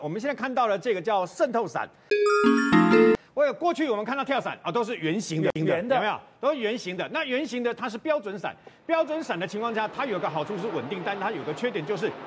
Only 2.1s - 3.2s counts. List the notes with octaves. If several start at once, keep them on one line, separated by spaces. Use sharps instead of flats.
G#4
D#6 F6
A#3 C#4
F6 A6
F3 A3 D#4 F4
A#3 F4 A4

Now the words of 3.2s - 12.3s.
为了过去我们看到跳伞啊，都是圆形的，圆的，有没有？都是圆形的。那圆形的它是标准伞，标准伞的情况下，它有个好处是稳定，但它有个缺点就是